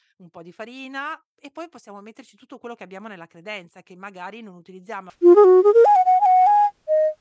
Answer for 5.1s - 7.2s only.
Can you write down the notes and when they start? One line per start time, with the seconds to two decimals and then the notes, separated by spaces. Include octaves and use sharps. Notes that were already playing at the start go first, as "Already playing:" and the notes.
5.23 F4
5.36 G#4
5.44 F#4
5.64 G#4
5.74 A#4
5.85 G#5
5.96 F#5
6.06 F#5
6.21 G#5
6.26 F#5
6.47 G#5
6.88 D#5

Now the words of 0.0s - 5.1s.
un po' di farina e poi possiamo metterci tutto quello che abbiamo nella credenza che magari non utilizziamo.